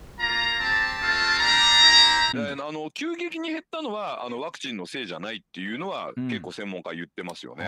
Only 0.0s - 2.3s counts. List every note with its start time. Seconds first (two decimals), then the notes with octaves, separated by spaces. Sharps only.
0.19 A#3 F4 A#5
0.59 C4 G4 A5
1.00 A3 C4 F4
1.40 G3 D4 G4 A#5
1.80 C4 E4 G4